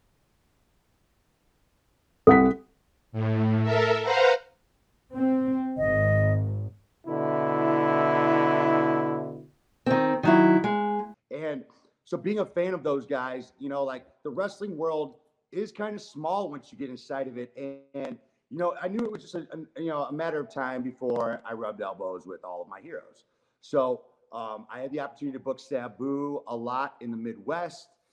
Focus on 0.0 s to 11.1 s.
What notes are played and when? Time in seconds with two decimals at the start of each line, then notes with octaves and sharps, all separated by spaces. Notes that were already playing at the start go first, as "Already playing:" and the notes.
2.27 C2 A4 F#5 B6
3.12 A2
3.63 A4 A#4 E5
4.02 B4 C5 F5 F#5 A#5
5.12 C4
5.78 G#1 D#5
7.06 B2 D3 E4
9.86 D#3 C4
10.23 D#3 F#3 E4
10.64 G#3